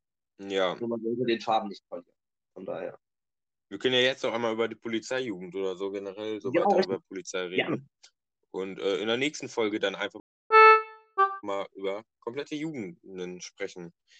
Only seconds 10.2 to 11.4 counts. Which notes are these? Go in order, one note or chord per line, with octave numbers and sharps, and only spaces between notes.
A4
G4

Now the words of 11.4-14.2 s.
mal über komplette Jugenden sprechen.